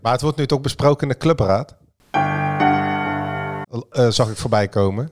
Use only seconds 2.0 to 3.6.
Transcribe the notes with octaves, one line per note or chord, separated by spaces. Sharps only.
G1 G5
G2 F#5
G1